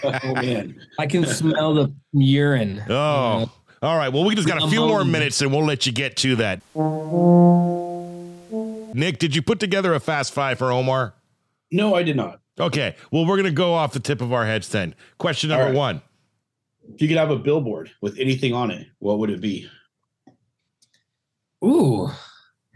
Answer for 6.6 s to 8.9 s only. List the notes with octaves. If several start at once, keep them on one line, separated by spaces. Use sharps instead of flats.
D#3
F3
A3